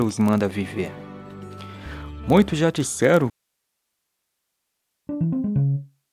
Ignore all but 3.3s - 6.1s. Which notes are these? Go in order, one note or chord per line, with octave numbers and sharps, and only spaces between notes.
D4
E3
C4
G#3
C#3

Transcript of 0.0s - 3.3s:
os manda viver. Muitos já disseram